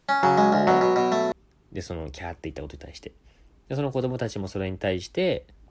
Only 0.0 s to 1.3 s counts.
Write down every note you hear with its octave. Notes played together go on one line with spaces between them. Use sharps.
C#4
C#3 F#3
G#3
D2
B2 F#3
B2
B2
A3